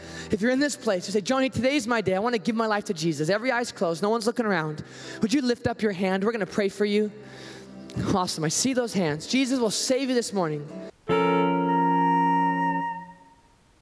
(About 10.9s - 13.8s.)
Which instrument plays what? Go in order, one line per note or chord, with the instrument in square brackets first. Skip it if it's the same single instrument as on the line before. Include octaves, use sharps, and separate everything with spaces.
[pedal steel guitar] F3 C#4 A#4 [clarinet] A4
[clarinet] A#5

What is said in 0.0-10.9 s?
If you're in this place, you say, Johnny, today's my day. I want to give my life to Jesus. Every eye's closed, no one's looking around. Would you lift up your hand? We're going to pray for you. Awesome. I see those hands. Jesus will save you this morning.